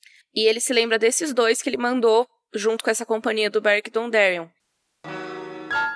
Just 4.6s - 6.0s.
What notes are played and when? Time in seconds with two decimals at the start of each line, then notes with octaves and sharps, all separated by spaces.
5.04 D#2 F#3
5.71 A5 F6 G#6